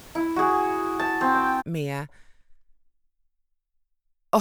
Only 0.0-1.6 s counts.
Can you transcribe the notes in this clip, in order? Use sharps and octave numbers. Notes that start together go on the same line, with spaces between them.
E4
F#4 G#4
A5
C4
G5